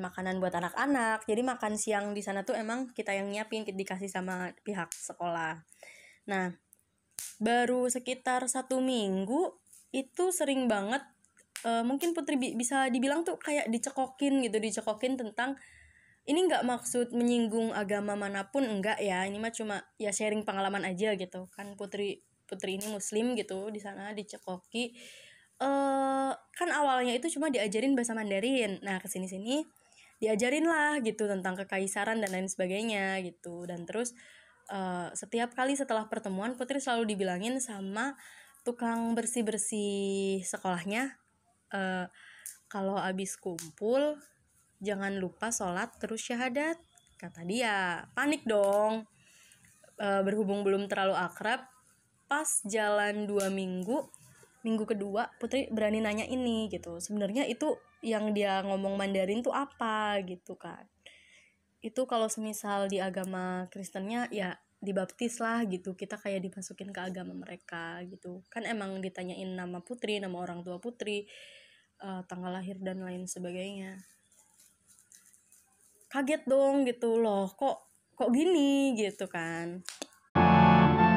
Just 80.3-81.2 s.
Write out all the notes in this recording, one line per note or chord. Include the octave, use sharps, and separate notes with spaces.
F2 D3 F#3 A3 G#5
F3 A3 A5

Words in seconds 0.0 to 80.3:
makanan buat anak-anak. Jadi makan siang di sana tuh emang kita yang nyiapin dikasih sama pihak sekolah. Nah baru sekitar satu minggu itu sering banget uh, mungkin putri bisa dibilang tuh kayak dicekokin gitu dicekokin tentang ini nggak maksud menyinggung agama mana pun enggak ya. Ini mah cuma ya sharing pengalaman aja gitu. Kan putri putri ini muslim gitu di sana dicekoki uh, kan awalnya itu cuma diajarin bahasa Mandarin. Nah ke sini sini diajarin lah gitu tentang kekaisaran dan lain sebagainya gitu. Dan terus uh, setiap kali setelah pertemuan putri selalu dibilangin sama tukang bersih bersih sekolahnya uh, kalau abis kumpul jangan lupa sholat terus syahadat kata dia. Panik dong. E, berhubung belum terlalu akrab pas jalan dua minggu minggu kedua putri berani nanya ini gitu. Sebenarnya itu yang dia ngomong Mandarin tuh apa gitu kan. Itu kalau semisal di agama Kristennya ya dibaptis lah gitu. Kita kayak dimasukin ke agama mereka gitu. Kan emang ditanyain nama putri nama orang tua putri uh, tanggal lahir dan lain sebagainya. Kaget dong gitu. Loh kok kok gini gitu kan.